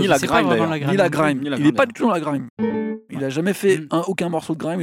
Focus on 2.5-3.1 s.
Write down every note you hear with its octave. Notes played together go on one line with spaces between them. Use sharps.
G3 A3 D4 A4 A#4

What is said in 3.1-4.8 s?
Il a jamais fait Mm. un, aucun morceau de grime.